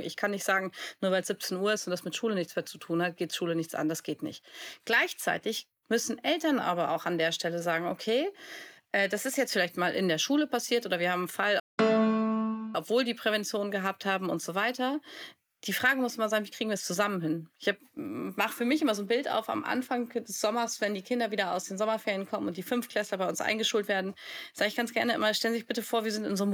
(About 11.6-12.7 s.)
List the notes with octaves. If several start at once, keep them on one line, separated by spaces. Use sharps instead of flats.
A3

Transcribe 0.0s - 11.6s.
Ich kann nicht sagen, nur weil es 17 Uhr ist und das mit Schule nichts mehr zu tun hat, geht Schule nichts an. Das geht nicht. Gleichzeitig müssen Eltern aber auch an der Stelle sagen, okay, äh, das ist jetzt vielleicht mal in der Schule passiert oder wir haben einen Fall,